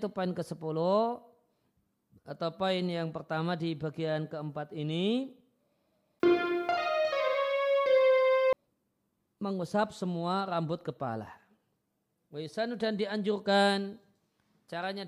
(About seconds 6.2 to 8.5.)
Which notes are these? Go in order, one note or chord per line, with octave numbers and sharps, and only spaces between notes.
F4
F5
D#5
D#5
C#5
C5
C#5
C5